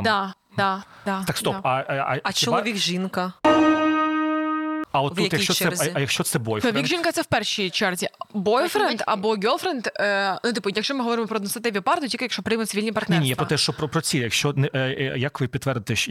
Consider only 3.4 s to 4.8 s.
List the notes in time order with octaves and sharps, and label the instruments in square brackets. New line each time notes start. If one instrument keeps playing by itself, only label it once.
[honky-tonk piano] D#4